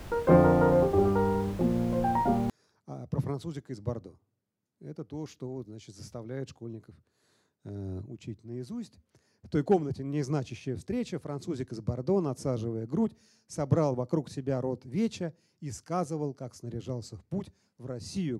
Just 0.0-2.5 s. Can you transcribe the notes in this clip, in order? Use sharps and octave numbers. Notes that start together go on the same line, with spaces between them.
A#4
F2 D3 F3 C5
A#4
A#4
C5
G4
G2 G3 G4
G4
A#4
A#2 F3
C5
G5
A#5
A#2 G3 F5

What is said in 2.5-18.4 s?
а, про французика из Бордо. Это то, что значит, заставляет школьников э, учить наизусть. В той комнате незначащая встреча, французик из Бордо, надсаживая грудь, собрал вокруг себя род веча и сказывал, как снаряжался в путь в Россию